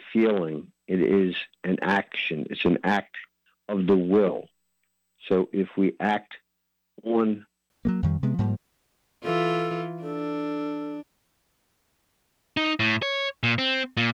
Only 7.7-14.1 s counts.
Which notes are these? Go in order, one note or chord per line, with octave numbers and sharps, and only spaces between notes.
F#3 G#3 A#3
F2 D#3 G3
C3 G#3 B3
G#2 F3 G3 A#3
E3 F4 A4
D4 A4
D#4
A2
C#5
A#2
C4
A#2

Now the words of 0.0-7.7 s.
feeling. It is an action. It's an act of the will. So if we act on